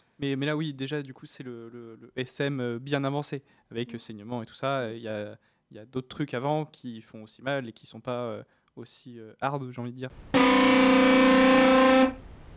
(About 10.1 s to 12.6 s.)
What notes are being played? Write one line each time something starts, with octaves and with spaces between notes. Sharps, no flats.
C4 B4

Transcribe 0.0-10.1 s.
Mais, mais là, oui, déjà, du coup, c'est le, le- le SM euh, bien avancé, avec euh, saignement et tout ça. Il y a, il y a d'autres trucs avant qui font aussi mal et qui sont pas euh, aussi euh, hard, j'ai envie de dire.